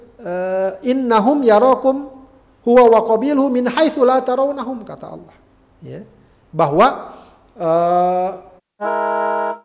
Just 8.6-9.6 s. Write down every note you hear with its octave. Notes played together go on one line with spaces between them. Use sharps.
G#3 E4 A#4